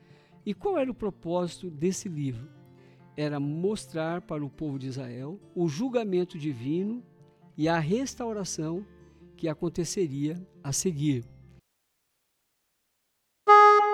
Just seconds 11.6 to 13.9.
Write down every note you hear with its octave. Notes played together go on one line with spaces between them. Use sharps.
G#4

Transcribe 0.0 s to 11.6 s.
E qual era o propósito desse livro? Era mostrar para o povo de Israel o julgamento divino e a restauração que aconteceria a seguir.